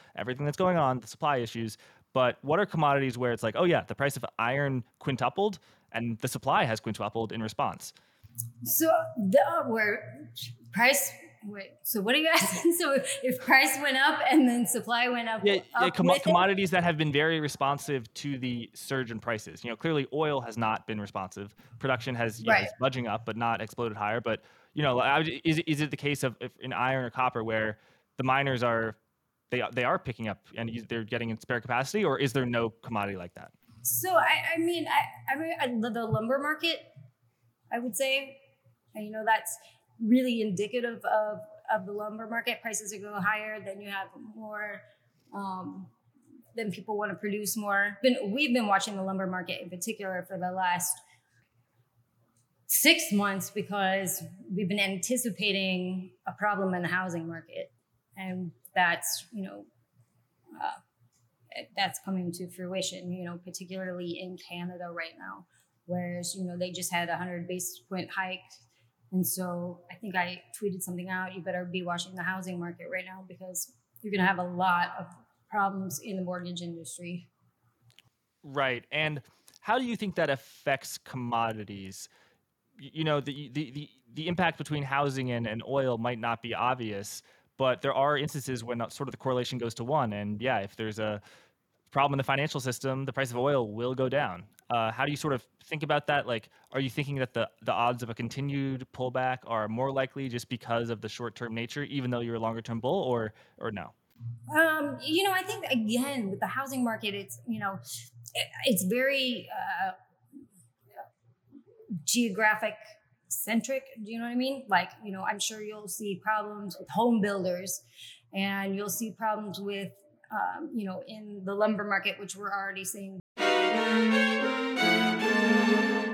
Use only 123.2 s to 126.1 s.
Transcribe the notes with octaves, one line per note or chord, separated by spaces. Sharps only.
G3 D#4 F#4 B4 F5
A3 A4 A#4
A4 C5 C#5 G5
C4 A#4
F3 A3 E4 F#5
G#3 A#3 C4 A4 A5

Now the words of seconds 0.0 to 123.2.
everything that's going on, the supply issues, But what are commodities where it's like, oh yeah, the price of iron quintupled and the supply has quintupled in response? So the where price Wait, so what are you asking? So if price went up and then supply went up, yeah, up yeah com- commodities that have been very responsive to the surge in prices. You know, clearly oil has not been responsive. Production has right. budging up, but not exploded higher. But you know, is is it the case of in iron or copper where the miners are they they are picking up and they're getting in spare capacity, or is there no commodity like that? So I, I mean, I, I mean, the lumber market, I would say, you know, that's really indicative of of the lumber market. Prices are going higher, then you have more. Um, then people want to produce more. Been, we've been watching the lumber market in particular for the last six months because we've been anticipating a problem in the housing market, and that's you know uh, that's coming to fruition. You know, particularly in Canada right now, whereas you know they just had a hundred basis point hike and so I think I tweeted something out. You better be watching the housing market right now because you're going to have a lot of problems in the mortgage industry. Right. And how do you think that affects commodities? You know, the the the, the impact between housing and, and oil might not be obvious, but there are instances when uh, sort of the correlation goes to one. And yeah, if there's a problem in the financial system, the price of oil will go down. Uh, how do you sort of think about that? Like, are you thinking that the, the odds of a continued pullback are more likely just because of the short term nature, even though you're a longer term bull, or or no? Um, you know, I think again with the housing market, it's you know, it, it's very uh, geographic centric. Do you know what I mean? Like, you know, I'm sure you'll see problems with home builders, and you'll see problems with um, you know, in the lumber market, which we're already seeing.